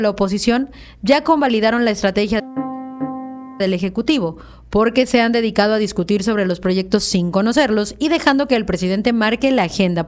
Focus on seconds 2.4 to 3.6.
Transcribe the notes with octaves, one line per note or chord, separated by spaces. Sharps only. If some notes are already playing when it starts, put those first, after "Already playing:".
Already playing: C4
C4
C4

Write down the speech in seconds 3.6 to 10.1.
del Ejecutivo, porque se han dedicado a discutir sobre los proyectos sin conocerlos y dejando que el presidente marque la agenda